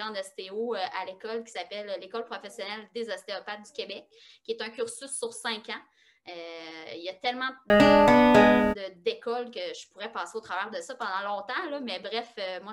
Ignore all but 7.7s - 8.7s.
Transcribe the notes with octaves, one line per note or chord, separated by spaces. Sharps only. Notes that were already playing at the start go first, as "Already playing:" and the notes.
Already playing: G#3
D4
B3
G#3